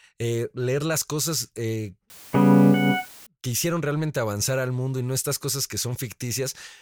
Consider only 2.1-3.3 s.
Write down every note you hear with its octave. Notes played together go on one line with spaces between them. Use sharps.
C#3 G3 B3
F#5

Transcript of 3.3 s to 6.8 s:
que hicieron realmente avanzar al mundo y no estas cosas que son ficticias